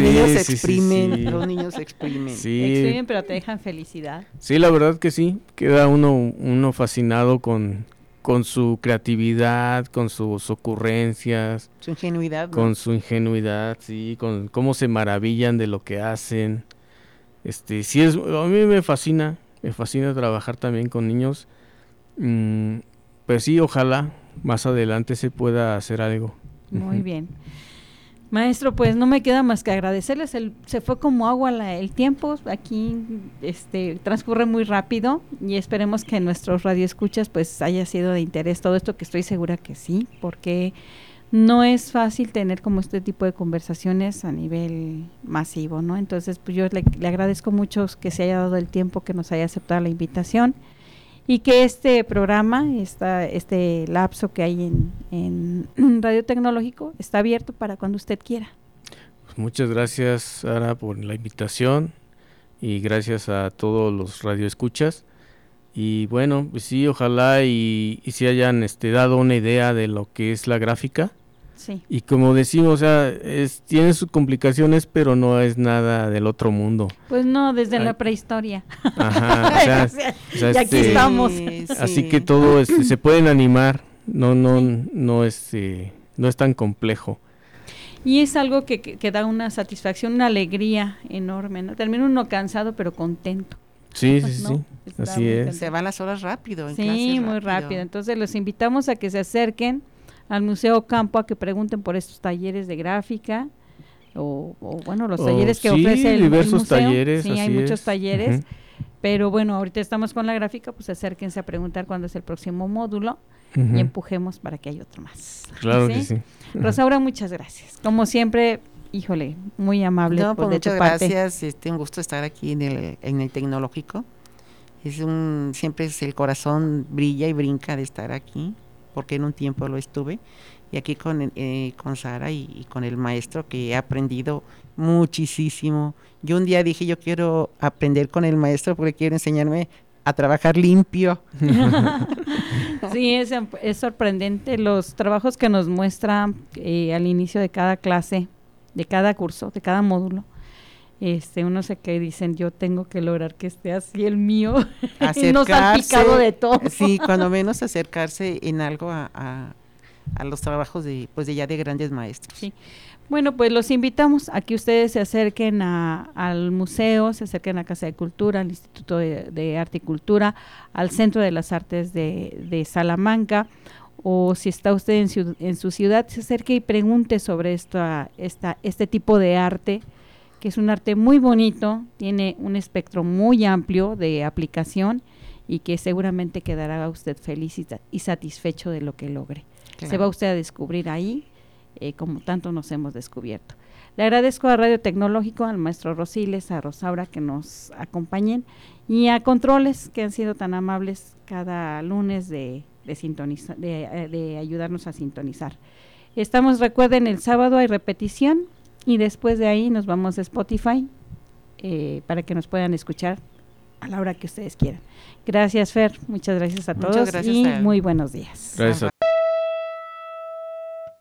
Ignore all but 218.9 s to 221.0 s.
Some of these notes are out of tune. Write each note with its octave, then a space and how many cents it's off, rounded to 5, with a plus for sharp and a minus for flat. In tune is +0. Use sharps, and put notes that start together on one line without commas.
E5 -15